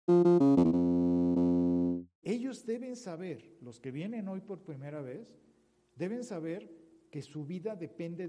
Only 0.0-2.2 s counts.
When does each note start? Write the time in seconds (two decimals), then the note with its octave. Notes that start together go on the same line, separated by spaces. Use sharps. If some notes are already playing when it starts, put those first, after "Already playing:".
0.08 F3
0.25 F3
0.40 C#3
0.57 F2
0.64 E2
0.73 F2
1.36 F2